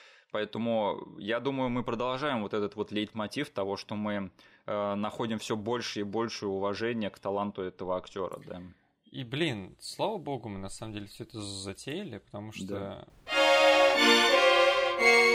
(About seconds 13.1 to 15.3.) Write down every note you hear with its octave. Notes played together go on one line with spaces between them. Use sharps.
D#4 F#4 C#5 D#5 F5 G#5
A#3 D4 F4 F#6 A6 C#7
F4 G4 C5 C#5
A#3 F#4 C#6 C7 C#7